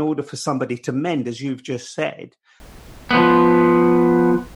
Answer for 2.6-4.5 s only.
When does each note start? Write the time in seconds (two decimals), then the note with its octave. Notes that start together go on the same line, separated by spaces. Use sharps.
3.11 F3 B3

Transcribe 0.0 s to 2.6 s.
order for somebody to mend, as you've just said,